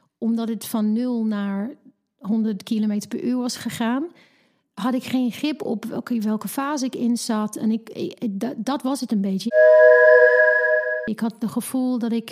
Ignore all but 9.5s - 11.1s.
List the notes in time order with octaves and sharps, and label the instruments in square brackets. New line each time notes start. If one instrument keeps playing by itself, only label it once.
[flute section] B4 D#5 G#6